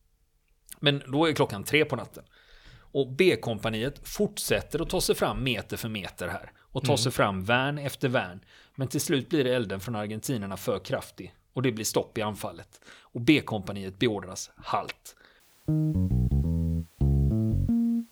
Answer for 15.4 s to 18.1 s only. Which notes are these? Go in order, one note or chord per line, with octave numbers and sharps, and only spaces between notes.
D#3
F#2
B1
C#2
E2
C#2
A2
F#1
A#3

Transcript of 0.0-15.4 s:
Men då är klockan tre på natten. Och B-kompaniet fortsätter att ta sig fram meter för meter här. Och ta mm. sig fram värn efter värn. Men till slut blir elden från argentinerna för kraftig. Och det blir stopp i anfallet. Och B-kompaniet beordras halt.